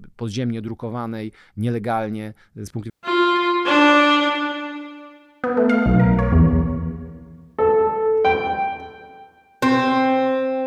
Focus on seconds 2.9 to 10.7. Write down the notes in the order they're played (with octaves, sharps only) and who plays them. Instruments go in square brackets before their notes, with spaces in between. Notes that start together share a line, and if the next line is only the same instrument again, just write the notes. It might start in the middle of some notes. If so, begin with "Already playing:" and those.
[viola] F4
D4
[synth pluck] B3
A3
F5
B1
A#4
C#5
E2
[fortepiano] A4
G5
[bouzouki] C4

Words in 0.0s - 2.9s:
podziemnie drukowanej, nielegalnie z punktu